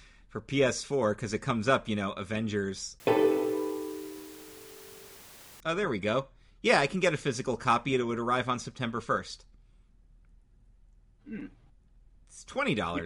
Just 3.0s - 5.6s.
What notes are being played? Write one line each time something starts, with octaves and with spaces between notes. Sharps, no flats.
D#4 G4 A4 B4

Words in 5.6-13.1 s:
Oh, there we go. Yeah, I can get a physical copy. And it would arrive on September first. Hmm. It's twenty dollars.